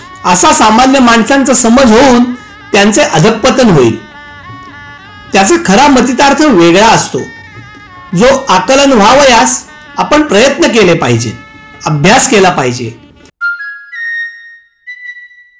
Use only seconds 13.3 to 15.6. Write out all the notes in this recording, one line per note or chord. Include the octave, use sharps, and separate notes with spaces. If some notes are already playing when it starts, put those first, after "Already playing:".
F6
G#6
B6
A#6
B6
B6